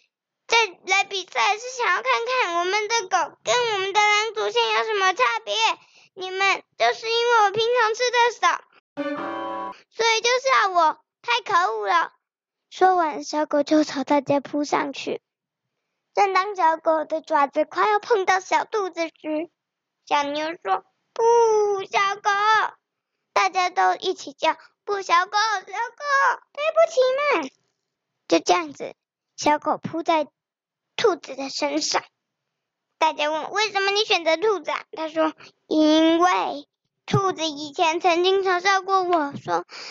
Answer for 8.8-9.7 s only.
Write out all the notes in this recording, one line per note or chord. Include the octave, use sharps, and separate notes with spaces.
C#4 D4 D5
A2 G3 E4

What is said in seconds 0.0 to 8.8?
再来比赛，是想要看看我们的狗跟我们的狼祖先有什么差别。你们就是因为我平常吃的少，